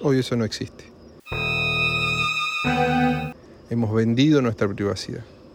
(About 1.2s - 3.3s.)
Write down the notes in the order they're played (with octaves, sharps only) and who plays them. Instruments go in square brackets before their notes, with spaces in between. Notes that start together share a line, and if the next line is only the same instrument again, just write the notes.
[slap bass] D#1 [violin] D#6 E6
[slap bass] D#2 D3 [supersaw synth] B3 F#5 G5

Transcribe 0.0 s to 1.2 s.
Hoy eso no existe.